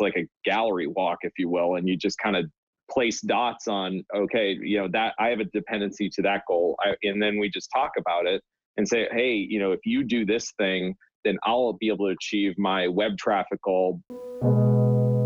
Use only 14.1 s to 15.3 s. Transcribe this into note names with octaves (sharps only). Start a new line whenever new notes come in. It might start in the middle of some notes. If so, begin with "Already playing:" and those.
Already playing: B3
B2 G#3 B3